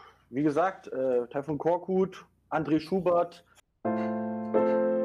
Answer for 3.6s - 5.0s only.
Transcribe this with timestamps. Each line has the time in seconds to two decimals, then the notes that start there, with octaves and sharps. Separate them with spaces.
3.85 A2 A3 F4 C5
4.54 F3 A3 C4 A4 C5